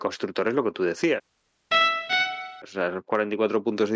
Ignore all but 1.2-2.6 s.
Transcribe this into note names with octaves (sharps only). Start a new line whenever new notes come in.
E5
F#5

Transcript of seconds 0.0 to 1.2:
constructores lo que tú decías,